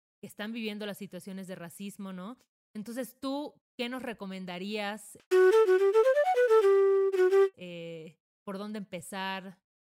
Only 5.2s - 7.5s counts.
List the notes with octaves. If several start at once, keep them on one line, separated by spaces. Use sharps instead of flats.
F#4
A4
F#4
G4
A4
C5
D5
F#5
B4
A4
G4
G4
F#4
G4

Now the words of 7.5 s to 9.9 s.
Eh, ¿Por dónde empezar?